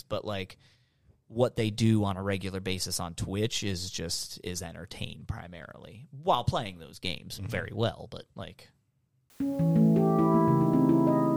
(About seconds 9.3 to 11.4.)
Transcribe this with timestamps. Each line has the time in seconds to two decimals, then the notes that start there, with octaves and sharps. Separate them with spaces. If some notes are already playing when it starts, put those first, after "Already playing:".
9.40 C#4
9.59 E3
9.76 A3
9.96 G4
10.19 E4
10.34 A#3
10.47 C#3
10.61 D#4
10.73 C4
10.89 E4
11.07 D#5